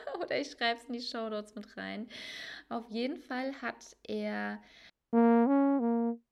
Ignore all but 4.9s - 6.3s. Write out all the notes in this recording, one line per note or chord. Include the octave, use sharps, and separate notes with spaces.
A#3
C#4
A#3